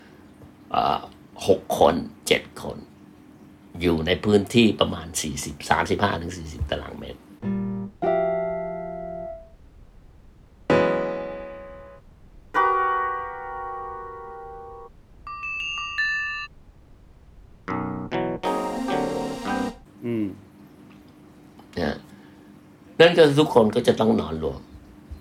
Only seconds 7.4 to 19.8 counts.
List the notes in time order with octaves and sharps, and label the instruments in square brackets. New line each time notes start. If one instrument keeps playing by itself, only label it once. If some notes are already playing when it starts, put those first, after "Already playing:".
[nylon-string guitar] A#2 G3
[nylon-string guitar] F3 F#4 G4 [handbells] E5 F5
[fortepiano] E3 F#3 G#3 B3 C#4
[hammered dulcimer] F#4 G4 A#4 B4
[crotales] D6
E7
F7
D6
A6
[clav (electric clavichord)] B1 F#2
B2 E3 F#3
[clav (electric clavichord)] F#3 D#4 G#4 [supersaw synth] A#3 C4 A#5
[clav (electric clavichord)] D3 F#3 G4
G2 B3 G5